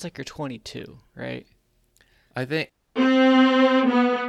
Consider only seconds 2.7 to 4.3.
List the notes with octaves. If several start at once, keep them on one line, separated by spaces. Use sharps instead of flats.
C4
B3